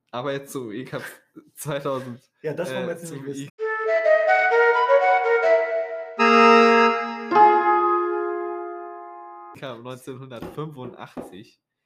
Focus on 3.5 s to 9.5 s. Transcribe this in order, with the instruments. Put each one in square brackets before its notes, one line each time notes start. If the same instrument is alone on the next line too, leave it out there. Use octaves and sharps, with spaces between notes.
[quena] A4
E5
D#5
F#5
A#4
B5
C#5
F#5
A#4
E5
[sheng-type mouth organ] A#3 G#4 A#5 D#6 E6
[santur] F4 G#4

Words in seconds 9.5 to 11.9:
E-Cup 1985.